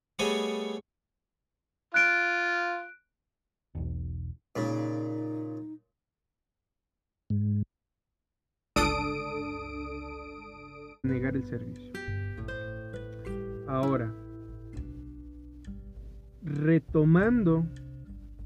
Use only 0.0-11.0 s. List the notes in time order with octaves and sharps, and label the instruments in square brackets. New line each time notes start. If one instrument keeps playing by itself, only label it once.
[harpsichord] G3 A3 B3 G#4 C#5 D#5
[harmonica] F4 [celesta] F#6 D7
[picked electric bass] E1 B1
[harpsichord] A#2 C#3 [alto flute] D#4
[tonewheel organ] G#2
[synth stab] G1 C#2 D4 A4 D#6 D7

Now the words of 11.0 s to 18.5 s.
negar el servicio. Ahora, retomando